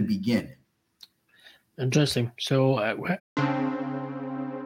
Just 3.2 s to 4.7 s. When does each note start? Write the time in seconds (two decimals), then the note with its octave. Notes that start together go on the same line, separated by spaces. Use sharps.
3.37 C#3 C4 D4